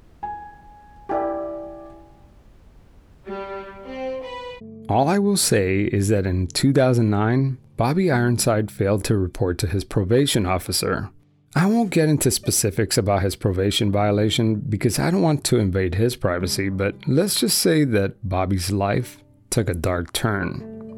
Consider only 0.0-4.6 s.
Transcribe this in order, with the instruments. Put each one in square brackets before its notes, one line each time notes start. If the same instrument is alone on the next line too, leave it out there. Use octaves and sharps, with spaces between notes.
[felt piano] G#5
[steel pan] E4 G4 [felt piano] D5 G#5
[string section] G3
C4
B4